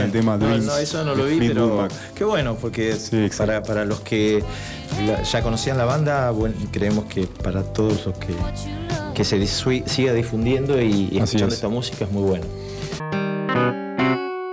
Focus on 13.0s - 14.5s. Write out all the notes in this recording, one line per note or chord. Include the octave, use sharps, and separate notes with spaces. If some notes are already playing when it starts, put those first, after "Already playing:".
Already playing: D#3
G3
C4
B2 B3 C#4
C3 C4 F#4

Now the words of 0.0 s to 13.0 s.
el tema No, Dreams. No, eso no lo vi, pero qué bueno, porque Sí, para, para los que ya conocían la banda, bueno, creemos que para todos los que, que se siga difundiendo y, escuchando es. esta música es muy bueno.